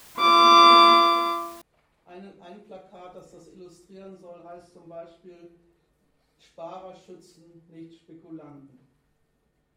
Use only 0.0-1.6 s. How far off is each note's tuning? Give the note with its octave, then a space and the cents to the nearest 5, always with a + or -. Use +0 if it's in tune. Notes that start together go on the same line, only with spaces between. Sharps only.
F4 -45 D6 +0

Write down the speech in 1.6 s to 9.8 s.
ein, ein Plakat, das das illustrieren soll, heißt zum Beispiel Sparer schützen, nicht Spekulanten.